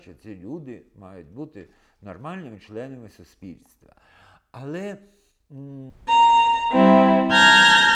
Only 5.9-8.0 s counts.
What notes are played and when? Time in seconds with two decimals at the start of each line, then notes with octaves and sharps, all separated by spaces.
6.06 A#5
6.71 G3 C4 E4
7.32 A5 A#5 F6 G6 G#6 A#6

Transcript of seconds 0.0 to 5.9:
що ці люди мають бути нормальними членами суспільства. Але